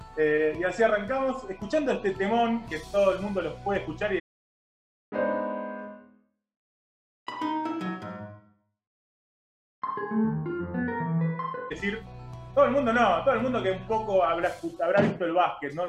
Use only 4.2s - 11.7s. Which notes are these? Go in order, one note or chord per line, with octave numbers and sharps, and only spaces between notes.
G#3 B3 D4 D#4 C5 C#5
B5
D#4
E4
F#3
G#2
C6
G#4
A3
D#2
F4
F2
B3
A#4
E3
B4
C6
B4